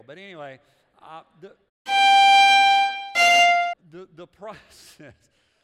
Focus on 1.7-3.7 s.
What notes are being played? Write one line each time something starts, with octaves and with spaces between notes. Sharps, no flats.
G5
F5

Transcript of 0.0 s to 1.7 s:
But anyway, uh, the,